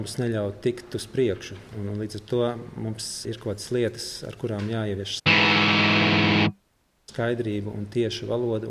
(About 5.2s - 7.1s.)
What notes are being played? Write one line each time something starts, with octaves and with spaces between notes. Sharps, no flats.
G#2 E3